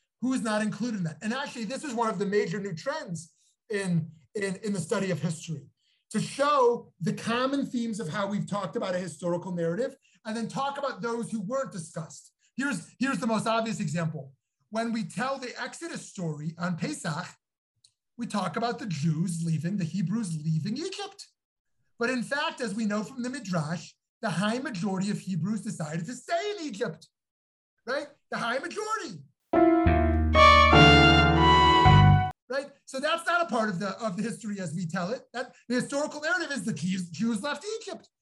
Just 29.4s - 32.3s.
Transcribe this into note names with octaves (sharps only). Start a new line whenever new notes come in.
E4 F4
D#2
D5 D#5 C#6
E2 D3 A3 F5
F#4 B5
G1 D#2 F#5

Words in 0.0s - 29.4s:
who is not included in that. And actually, this is one of the major new trends in, in, in the study of history to show the common themes of how we've talked about a historical narrative and then talk about those who weren't discussed. Here's, here's the most obvious example. When we tell the Exodus story on Pesach, we talk about the Jews leaving, the Hebrews leaving Egypt. But in fact, as we know from the Midrash, the high majority of Hebrews decided to stay in Egypt, right? The high majority,